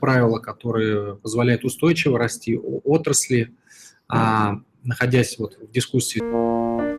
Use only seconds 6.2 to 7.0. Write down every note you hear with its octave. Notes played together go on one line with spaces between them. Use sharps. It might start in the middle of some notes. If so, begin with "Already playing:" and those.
Already playing: A#3
A#2
D4